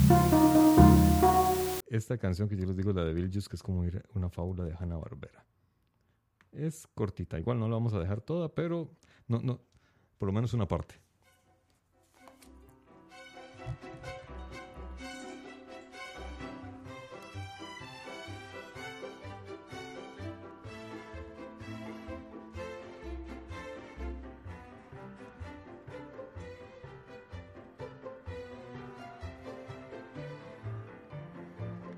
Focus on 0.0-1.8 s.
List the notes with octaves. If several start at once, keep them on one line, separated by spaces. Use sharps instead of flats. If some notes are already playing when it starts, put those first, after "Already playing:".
Already playing: D#2 C#3 F3 G#3
F4
D#4
D#4
D#2 C#3 F3 G#3 F4
F#4